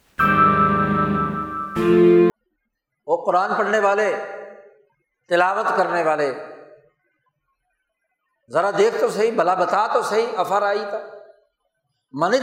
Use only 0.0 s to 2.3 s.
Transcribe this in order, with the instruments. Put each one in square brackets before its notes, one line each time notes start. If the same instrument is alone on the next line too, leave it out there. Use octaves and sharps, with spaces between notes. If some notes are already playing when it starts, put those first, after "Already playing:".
[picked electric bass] D#2 G#2 [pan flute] G3 [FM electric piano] D6 E6 G6
[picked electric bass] F3 [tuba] A3 [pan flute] F4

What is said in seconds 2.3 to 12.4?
وہ قرآن پڑھنے والے، تلاوت کرنے والے ذرا دیکھ تو صحیح، بلا بتا تو صحیح، افر آئی تھا من